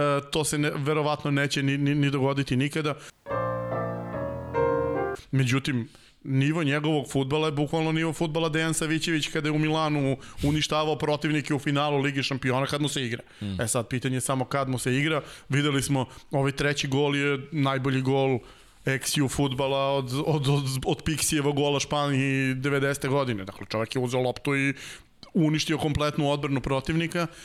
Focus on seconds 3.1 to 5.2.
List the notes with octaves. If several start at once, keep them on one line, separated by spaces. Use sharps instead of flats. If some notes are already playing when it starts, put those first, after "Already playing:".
C#5
A#1 C5 D5
A#2 F3 D5 E5
E1 C#5 D#5
D#2 D3 A#4 C5
F4 G4